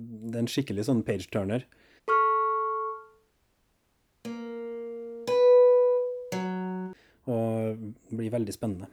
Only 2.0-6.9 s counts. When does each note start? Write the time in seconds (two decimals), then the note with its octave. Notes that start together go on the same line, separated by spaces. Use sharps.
2.08 A4 C#6 F6
4.25 A#3
5.27 B4
6.32 F#3